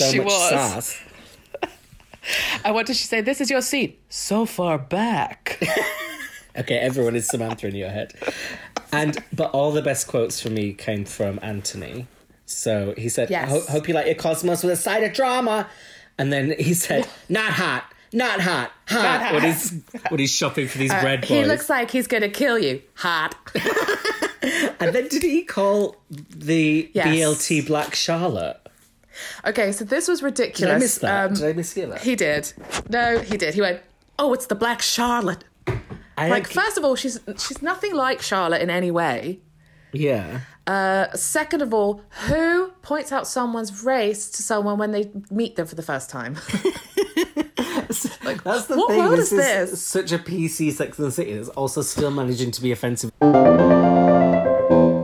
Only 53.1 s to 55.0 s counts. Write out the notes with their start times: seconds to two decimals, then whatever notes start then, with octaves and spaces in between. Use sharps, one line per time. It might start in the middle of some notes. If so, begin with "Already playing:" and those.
53.21 D3 G5
53.33 C3 F5
53.45 E2 D5
53.58 F2 C5
53.70 D5
53.83 F5
53.96 F5
54.08 D5
54.14 F5
54.20 E5
54.33 E5
54.45 C5
54.58 C5
54.70 E2 C5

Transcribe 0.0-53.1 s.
so She much was. sass. And what did she say? This is your seat. So far back. Okay, everyone is Samantha in your head. And but all the best quotes for me came from Anthony. So he said, Yes. I ho- hope you like your cosmos with a side of drama. And then he said, not hot, not hot, hot. hot. When he's when he's shopping for these bread boys. Uh, he looks like he's going to kill you. Hot. and then did he call the Yes. BLT Black Charlotte? Okay, so this was ridiculous. Did I miss that? Um, did I that? He did. No, he did. He went, "Oh, it's the Black Charlotte." I Like, first of all, she's she's nothing like Charlotte in any way. yeah. Uh, second of all, who points out someone's race to someone when they meet them for the first time? Like, That's the What thing. world This is is this? such a PC Sex and the City that's also still managing to be offensive